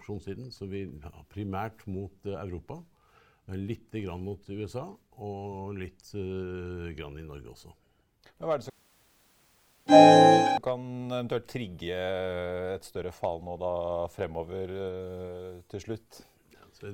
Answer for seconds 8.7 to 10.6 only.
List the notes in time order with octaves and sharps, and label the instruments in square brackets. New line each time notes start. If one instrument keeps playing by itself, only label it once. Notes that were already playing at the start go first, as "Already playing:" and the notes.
[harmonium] A2 E3 C4 [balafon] D4 D#5 [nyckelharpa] G5 G#5